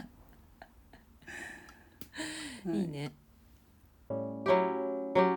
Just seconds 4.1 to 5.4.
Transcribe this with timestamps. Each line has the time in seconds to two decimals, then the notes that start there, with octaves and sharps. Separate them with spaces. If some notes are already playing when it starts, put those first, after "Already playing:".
Already playing: A2 G3 C#4
4.46 F#3 C#4 E4 G4
5.15 F#3 C#4 G4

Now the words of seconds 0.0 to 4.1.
いいね。